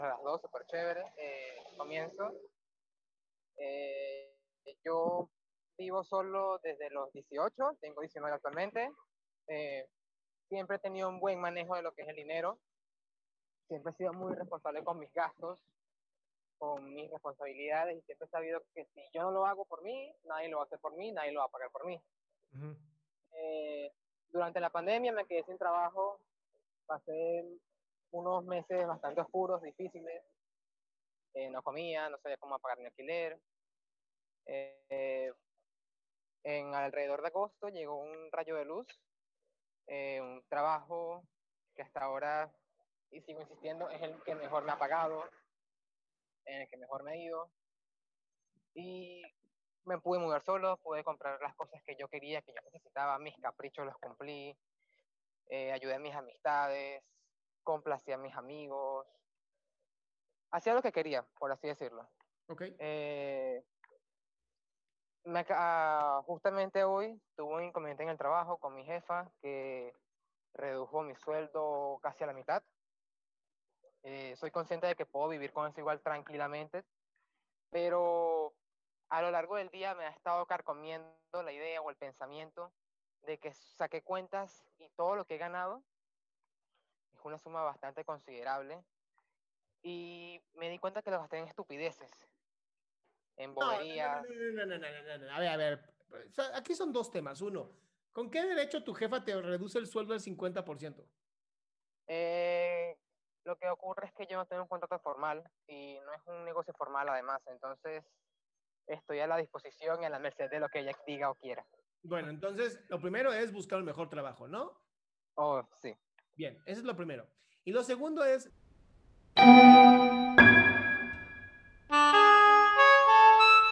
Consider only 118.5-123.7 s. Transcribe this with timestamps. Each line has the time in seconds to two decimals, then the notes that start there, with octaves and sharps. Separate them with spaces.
119.39 B3 G5
120.38 G#6 D7
121.92 D4
122.13 G#4
122.78 C#5
123.08 A4
123.40 E6